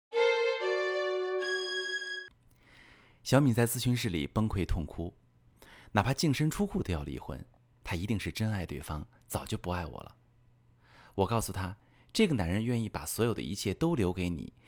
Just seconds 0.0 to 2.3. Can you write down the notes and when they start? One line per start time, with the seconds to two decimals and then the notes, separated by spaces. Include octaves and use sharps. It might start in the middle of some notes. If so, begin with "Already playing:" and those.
0.13 A4 A#4 C5
0.61 F#4 D5
1.41 G#6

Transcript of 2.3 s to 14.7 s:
小敏在咨询室里崩溃痛哭，哪怕净身出户都要离婚，她一定是真爱对方，早就不爱我了。我告诉她，这个男人愿意把所有的一切都留给你，